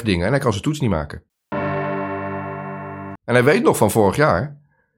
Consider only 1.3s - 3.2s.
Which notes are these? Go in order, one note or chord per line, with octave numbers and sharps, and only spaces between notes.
G2 D3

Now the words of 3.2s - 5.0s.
En hij weet nog van vorig jaar